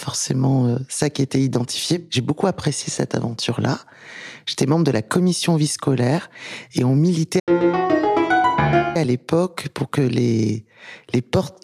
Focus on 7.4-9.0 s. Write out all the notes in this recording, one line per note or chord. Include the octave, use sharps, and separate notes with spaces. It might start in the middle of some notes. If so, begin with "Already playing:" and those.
F3
F3
F#4
D#4
G#4
E4
F#5
B5
D2
F4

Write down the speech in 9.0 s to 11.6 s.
à l'époque pour que les les portes